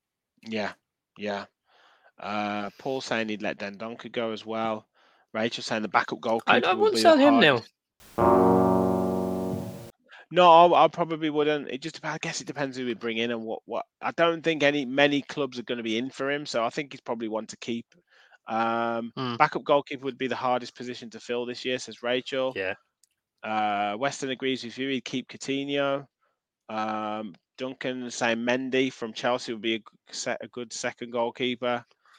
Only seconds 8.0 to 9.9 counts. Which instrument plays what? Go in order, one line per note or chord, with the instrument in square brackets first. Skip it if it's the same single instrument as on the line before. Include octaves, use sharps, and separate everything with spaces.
[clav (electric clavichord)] F#2 A#2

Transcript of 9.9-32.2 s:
No, I, I, probably wouldn't. It just I guess it depends who we bring in and what what. I don't think any many clubs are going to be in for him, so I think he's probably one to keep. Um, mm. Backup goalkeeper would be the hardest position to fill this year, says Rachel. Yeah. Uh, Weston agrees with you. He'd keep Coutinho. Um, Duncan saying Mendy from Chelsea would be a, a good second goalkeeper.